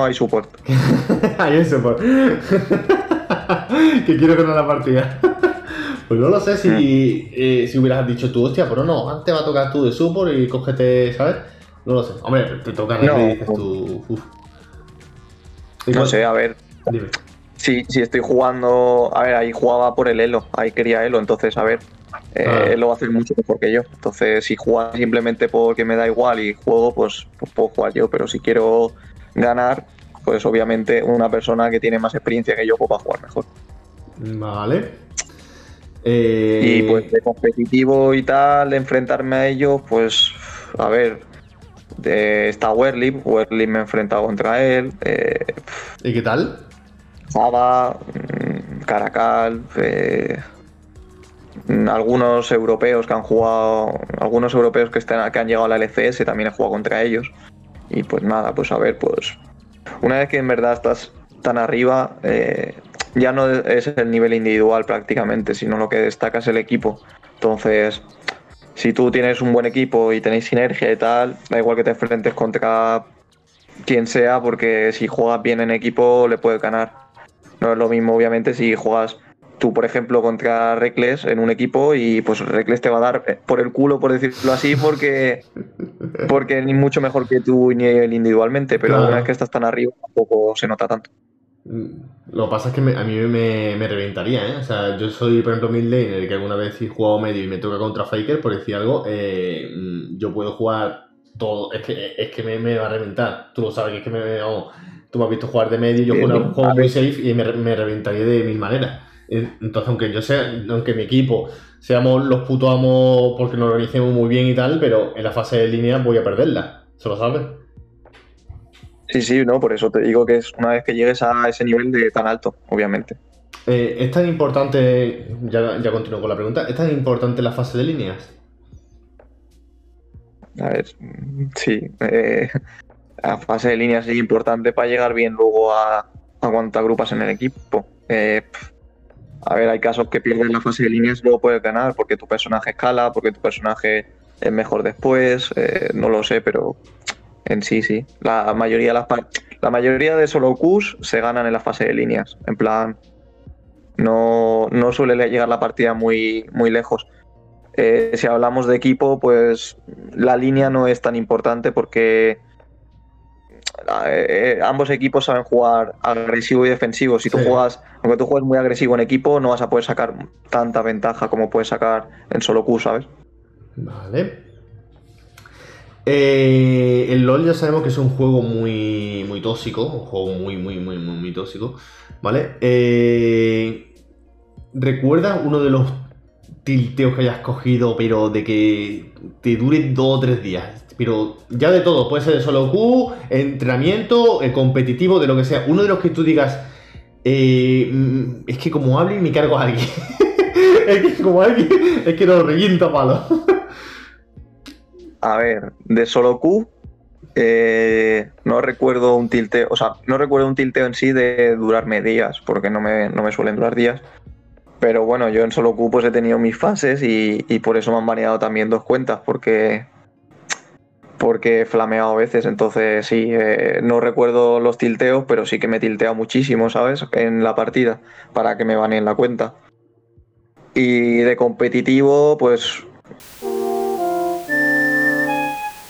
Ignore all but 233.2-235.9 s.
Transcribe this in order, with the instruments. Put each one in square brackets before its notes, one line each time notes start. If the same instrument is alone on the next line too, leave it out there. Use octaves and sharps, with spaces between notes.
[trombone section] A#3 F4 G4
F3 E4 F4
[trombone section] D3 C4 D4 [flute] A6
[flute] G#5